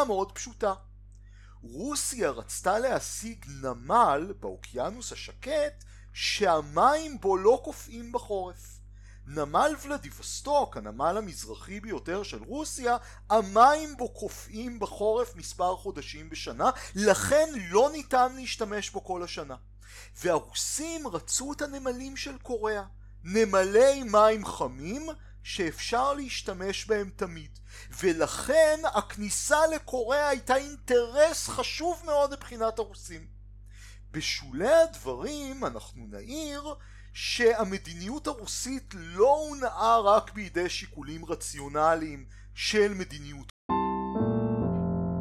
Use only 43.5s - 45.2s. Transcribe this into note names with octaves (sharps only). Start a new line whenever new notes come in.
C2 A5 C6
A#2 A3
F1